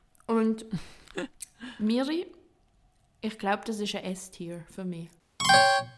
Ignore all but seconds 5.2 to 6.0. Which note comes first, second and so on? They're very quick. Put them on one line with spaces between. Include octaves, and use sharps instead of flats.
C#6 C6 G5 C#5